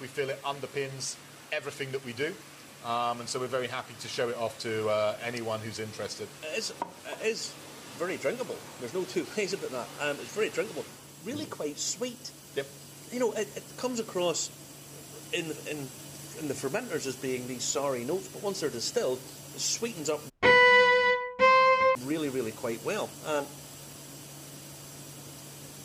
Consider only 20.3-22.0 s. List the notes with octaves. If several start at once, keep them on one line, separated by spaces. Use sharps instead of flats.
B4
C5